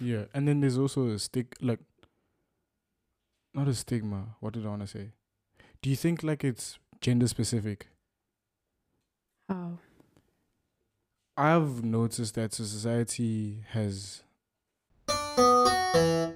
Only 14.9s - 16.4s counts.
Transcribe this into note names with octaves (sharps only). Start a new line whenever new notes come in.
D4
B3
F#4
E3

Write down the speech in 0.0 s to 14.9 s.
Yeah, and then there's also a stick like not a stigma. What did I want to say? Do you think like it's gender specific? How? I've noticed that society has